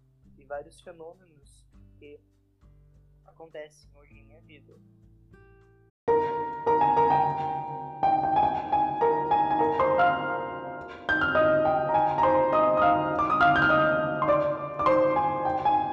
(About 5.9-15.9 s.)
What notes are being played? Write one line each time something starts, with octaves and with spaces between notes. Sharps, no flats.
A#4 A#5
A#4 A#5
G#5
A#4 A#5
G5
G5
G5
G#5
G5
G#5
A#4 A#5
G#5
G#5
A#4 A#5
C5 C6
F5 F6
G6
F6
D#5 D#6
G5
A#5
G#5
A#5
C5 C6
D#5 D#6
D#6
F5 F6
D6
D#6
F5 F6
G6
F6
D#5 D#6
C6
D5 D6
D6
C5 C6
G#5
G5
G#5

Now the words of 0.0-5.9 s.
de vários fenômenos que acontecem hoje em minha vida.